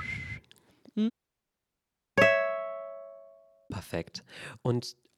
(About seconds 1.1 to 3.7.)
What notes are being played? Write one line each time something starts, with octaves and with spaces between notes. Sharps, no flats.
C#5 E5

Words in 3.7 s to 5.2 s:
Perfekt. Und